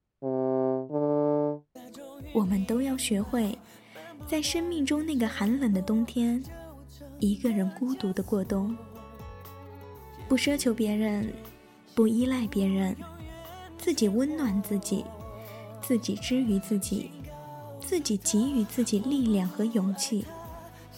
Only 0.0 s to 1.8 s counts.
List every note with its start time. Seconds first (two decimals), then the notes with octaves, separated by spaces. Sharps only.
0.23 C3
0.91 D3